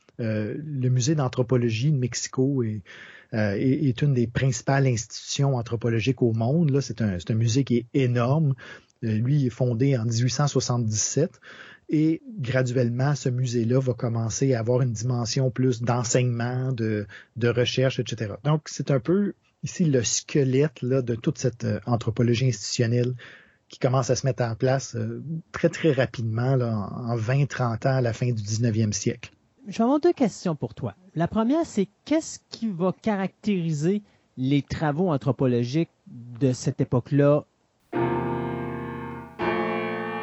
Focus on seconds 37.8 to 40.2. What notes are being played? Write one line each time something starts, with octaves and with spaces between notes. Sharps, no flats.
E2 C3 F3 A#3 F4
A#1 A#2 A3